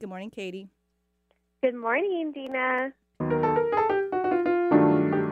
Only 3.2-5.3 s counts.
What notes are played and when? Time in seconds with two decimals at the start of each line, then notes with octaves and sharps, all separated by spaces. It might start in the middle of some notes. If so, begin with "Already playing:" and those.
Already playing: D#2 D#3 F#3 B3 D#4
3.30 A#4
3.43 A4
3.56 A#4
3.72 G#4
3.77 A4
3.89 G4
4.12 F#4
4.24 F#4
4.31 F4
4.46 F4
4.71 G2 D#3 F#3 A3 D4
5.12 G4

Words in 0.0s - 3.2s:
Good morning, Katie. Good morning, Dina.